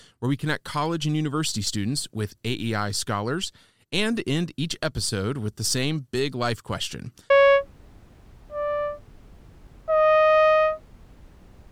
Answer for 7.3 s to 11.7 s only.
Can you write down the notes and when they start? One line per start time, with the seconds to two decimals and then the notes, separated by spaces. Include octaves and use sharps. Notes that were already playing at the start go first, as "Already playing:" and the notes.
Already playing: C#5
8.52 D5
9.90 D#5